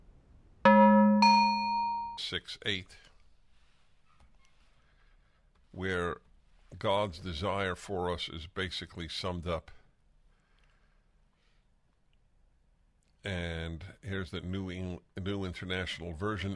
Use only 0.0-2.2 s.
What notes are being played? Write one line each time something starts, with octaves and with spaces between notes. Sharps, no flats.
G#3
A#5